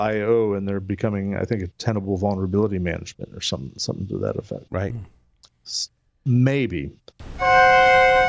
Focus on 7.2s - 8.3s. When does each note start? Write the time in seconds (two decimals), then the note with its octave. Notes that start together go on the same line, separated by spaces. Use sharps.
7.42 C5 F#5